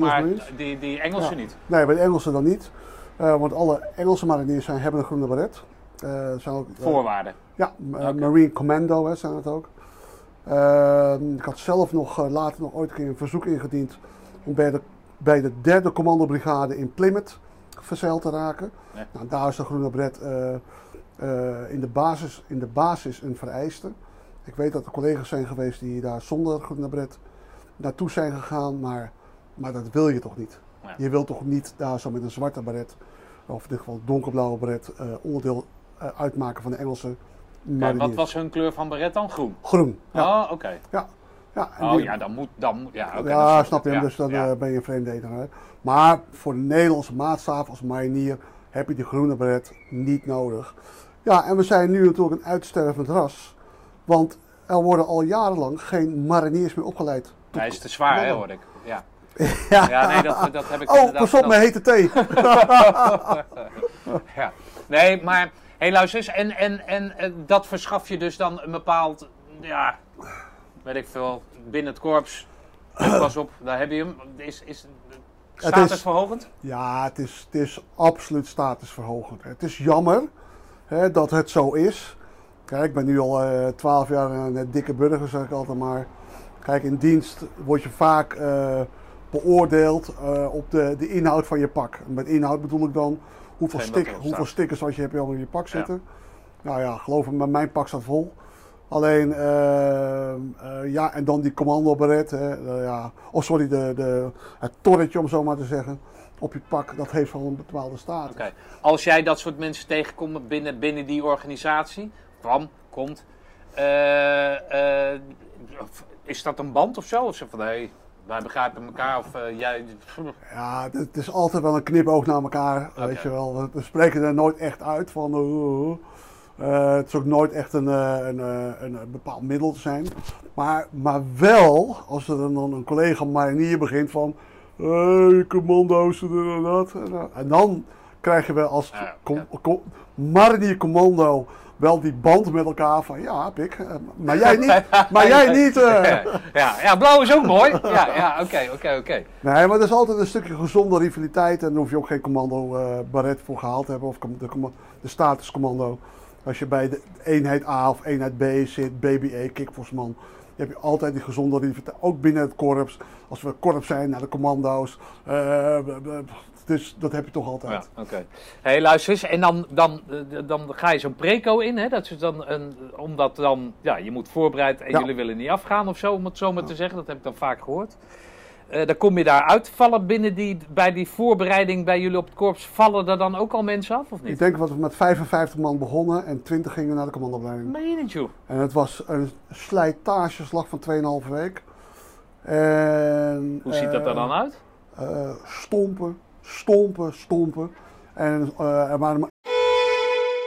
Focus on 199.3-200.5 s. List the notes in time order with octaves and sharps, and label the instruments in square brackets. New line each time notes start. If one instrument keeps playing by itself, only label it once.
[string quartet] A4 B4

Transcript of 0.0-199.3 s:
maar die, die Engelsen Ja. niet. Nee, bij de Engelsen dan niet. Eh, want alle Engelse mariniers zijn, hebben een groene beret. Eh, zijn ook, eh, Voorwaarden. Ja, eh. Marine Commando hè, zijn het ook. Ehm, ik had zelf nog eh, later nog ooit een keer een verzoek ingediend om bij de, bij de derde commandobrigade in Plymouth verzeild te raken. Nou, daar is de groene bret eh, in, de basis, in de basis een vereiste. Ik weet dat er collega's zijn geweest die daar zonder groene bret naartoe zijn gegaan, maar, maar dat wil je toch niet. Ja. Je wilt toch niet daar zo met een zwarte beret, of in dit geval donkerblauwe beret, eh, onderdeel eh, uitmaken van de Engelse mariniers. wat was hun kleur van beret dan? Groen. Groen. Ja. Oh, oké. ja. ja, Oh die- ja, dan moet... Dan, ja, ja, dan snap je, het. dus dan ja. ben je een vreemde eter. Maar voor de Nederlandse maatstaf als marinier heb je die groene beret niet nodig. Ja, en we zijn nu natuurlijk een uitstervend ras. Want er worden al jarenlang geen mariniers meer opgeleid. Hij is te zwaar, hè, hoor ik. Ja. Ja. Ja, nee, dat, dat heb ik Oh, pas op met hete thee. Ja. Nee, maar... Hé, luister eens. En, en, en eh, dat verschaf je dus dan een bepaald... Ja, weet ik veel. Binnen het korps. Pas op, daar heb je hem. Is, is statusverhogend? Ja, het is, het is absoluut statusverhogend. Het is jammer hè, dat het zo is. Kijk, ik ben nu al twaalf jaar een dikke burger, zeg ik altijd maar. Kijk, in dienst word je vaak eh, beoordeeld eh, op de, de inhoud van je pak. En met inhoud bedoel ik dan hoeveel, stik, hoeveel stickers wat je hebt allemaal in je pak zitten. Nou ja, geloof me, mijn pak staat vol. Alleen, eh, eh, ja, en dan die commando beret. Hè, eh, ja. Oh, sorry, de, de, het torretje om zo maar te zeggen. Op je pak, dat heeft wel een bepaalde status. Als jij dat soort mensen tegenkomt binnen, binnen die organisatie, kwam, komt, eh, eh, is dat een band of zo? Of van, hé, hey, wij begrijpen elkaar of eh, jij... Ja, het is altijd wel een knipoog naar elkaar, weet je wel. We, spreken er nooit echt uit van... het is ook nooit echt een, een, een, een bepaald middel te zijn. Maar, maar wel, als er dan een collega marinier begint van... Hey, commando's en dat. En, eh, En dan krijg je wel als Ja, com- ja. com- marinier commando wel die band met elkaar van... Ja, pik, eh, maar jij niet. Maar jij niet. eh. ja, ja, blauw is ook mooi. Ja, oké, oké, oké. Nee, maar er is altijd een stukje gezonde rivaliteit en daar hoef je ook geen commando eh baret voor gehaald te hebben of de, de statuscommando. Als je bij de eenheid A of eenheid B zit, BBE, dan heb je altijd die gezonde rivaliteit. Ook binnen het korps. Als we korps zijn, naar de commando's. Eh, dus dat heb je toch altijd. Ja, oké. hey, luister eens. En dan, dan, eh, dan ga je zo'n preco in, hè? Dat is dan een, omdat dan, ja, je moet voorbereid en Ja. jullie willen niet afgaan of zo, om het zo maar te zeggen. Dat heb ik dan vaak gehoord. Eh, dan kom je daar uit. Vallen binnen die, bij die voorbereiding bij jullie op het korps, vallen er dan ook al mensen af of Ik niet? denk dat we met 55 man begonnen en 20 gingen naar de commandoopleiding. Meen je niet, joh? En het was een slijtageslag van 2,5 week. En, Hoe ziet dat er eh, dan uit? eh, stompen, stompen, stompen. En eh, er, waren,